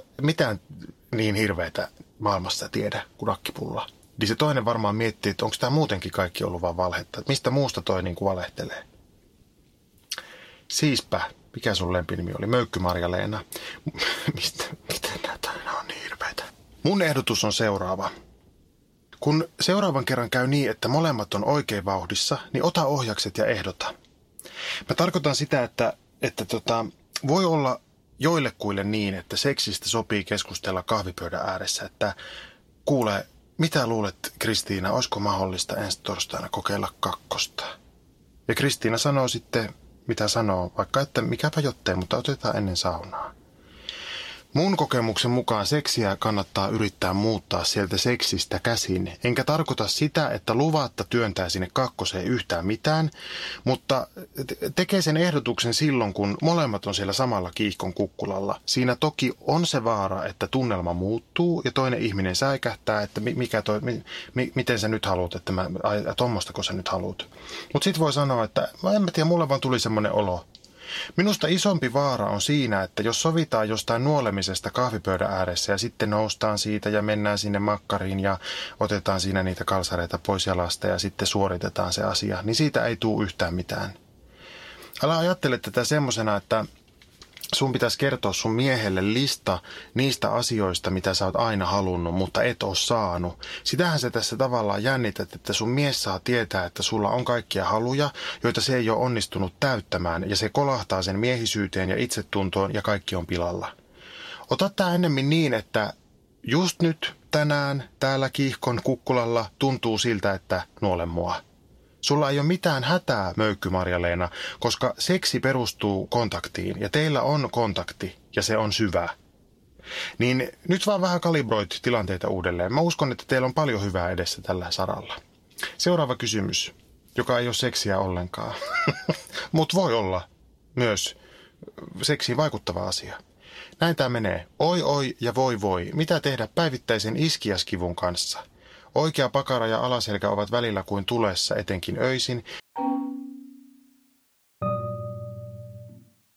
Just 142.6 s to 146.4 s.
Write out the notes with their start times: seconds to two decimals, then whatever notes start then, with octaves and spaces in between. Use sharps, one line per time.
142.76 B3 C#4 B4 G5 A#5
144.62 G2 A#2 F#3 D5 D#6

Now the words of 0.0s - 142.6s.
mitään niin hirveätä maailmassa tiedä kuin nakkipulla. Niin se toinen varmaan miettii, että onko tämä muutenkin kaikki ollut vaan valhetta. Että mistä muusta toi niin kuin valehtelee. Siispä, mikä sun lempinimi oli? Möykky Marja-Leena. mistä, miten näitä on niin hirveitä? Mun ehdotus on seuraava. Kun seuraavan kerran käy niin, että molemmat on oikein vauhdissa, niin ota ohjakset ja ehdota. Mä tarkoitan sitä, että, että tota, voi olla joillekuille niin, että seksistä sopii keskustella kahvipöydän ääressä, että kuule, mitä luulet, Kristiina, olisiko mahdollista ensi torstaina kokeilla kakkosta? Ja Kristiina sanoo sitten, mitä sanoo, vaikka että mikäpä jottei, mutta otetaan ennen saunaa. Mun kokemuksen mukaan seksiä kannattaa yrittää muuttaa sieltä seksistä käsin. Enkä tarkoita sitä, että luvatta työntää sinne kakkoseen yhtään mitään, mutta tekee sen ehdotuksen silloin, kun molemmat on siellä samalla kiihkon kukkulalla. Siinä toki on se vaara, että tunnelma muuttuu ja toinen ihminen säikähtää, että mikä toi, mi, miten sä nyt haluat, että mä, ai, tommostako sä nyt haluat. Mutta sitten voi sanoa, että en mä tiedä, mulle vaan tuli semmoinen olo, Minusta isompi vaara on siinä, että jos sovitaan jostain nuolemisesta kahvipöydän ääressä ja sitten noustaan siitä ja mennään sinne makkariin ja otetaan siinä niitä kalsareita pois jalasta ja sitten suoritetaan se asia, niin siitä ei tule yhtään mitään. Älä ajattele tätä semmoisena, että sun pitäisi kertoa sun miehelle lista niistä asioista, mitä sä oot aina halunnut, mutta et oo saanut. Sitähän se tässä tavallaan jännität, että sun mies saa tietää, että sulla on kaikkia haluja, joita se ei ole onnistunut täyttämään, ja se kolahtaa sen miehisyyteen ja itsetuntoon, ja kaikki on pilalla. Ota tää ennemmin niin, että just nyt, tänään, täällä kiihkon kukkulalla tuntuu siltä, että nuole mua. Sulla ei ole mitään hätää, möykky Marja-Leena, koska seksi perustuu kontaktiin ja teillä on kontakti ja se on syvä. Niin nyt vaan vähän kalibroit tilanteita uudelleen. Mä uskon, että teillä on paljon hyvää edessä tällä saralla. Seuraava kysymys, joka ei ole seksiä ollenkaan, mutta voi olla myös seksiin vaikuttava asia. Näin tämä menee. Oi oi ja voi voi. Mitä tehdä päivittäisen iskiaskivun kanssa– Oikea pakara ja alaselkä ovat välillä kuin tulessa, etenkin öisin,